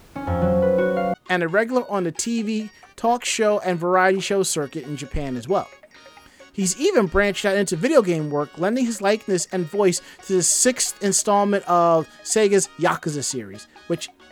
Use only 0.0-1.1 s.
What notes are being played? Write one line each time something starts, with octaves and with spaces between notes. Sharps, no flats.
C#4
F2
F#3
B4
F#4
F5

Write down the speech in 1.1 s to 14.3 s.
and a regular on the TV, talk show, and variety show circuit in Japan as well. He's even branched out into video game work, lending his likeness and voice to the sixth installment of Sega's Yakuza series, which,